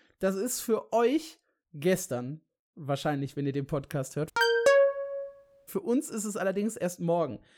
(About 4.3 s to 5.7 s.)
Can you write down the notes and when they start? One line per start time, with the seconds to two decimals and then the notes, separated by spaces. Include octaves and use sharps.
4.36 A#4 G6
4.66 C#5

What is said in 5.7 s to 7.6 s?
Für uns ist es allerdings erst morgen.